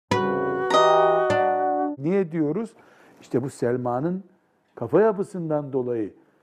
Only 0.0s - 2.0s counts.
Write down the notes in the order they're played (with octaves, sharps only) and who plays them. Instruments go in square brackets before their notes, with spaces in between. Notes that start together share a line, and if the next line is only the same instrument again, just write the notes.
[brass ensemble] C2 F2 C#3 [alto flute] F#4 [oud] B4
[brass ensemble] E3 G4 [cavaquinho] D#5 A#5
[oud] D4 [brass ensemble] F#5